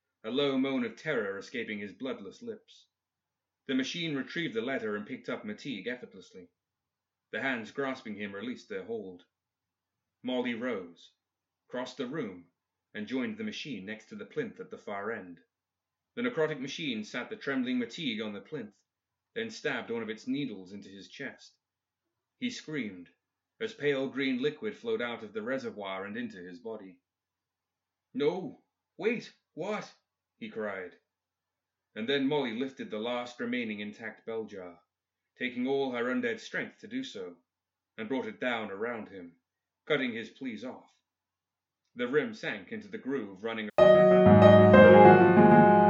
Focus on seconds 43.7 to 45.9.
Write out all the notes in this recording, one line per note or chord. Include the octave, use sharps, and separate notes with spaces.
F#3 D#5
F#3
F#3
G#2
F#3 D#5
F#3
G#2 C5
F#3 A#4
G#4
F3 F#4
F3
G#3
G#3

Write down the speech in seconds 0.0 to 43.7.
a low moan of terror escaping his bloodless lips. The machine retrieved the letter and picked up McTeague effortlessly. The hands grasping him released their hold. Molly rose, crossed the room, and joined the machine next to the plinth at the far end. The necrotic machine sat the trembling McTeague on the plinth, then stabbed one of its needles into his chest. He screamed as pale green liquid flowed out of the reservoir and into his body. No! Wait! What? He cried. And then Molly lifted the last remaining intact bell jar, taking all her undead strength to do so, and brought it down around him, cutting his pleas off. The rim sank into the groove running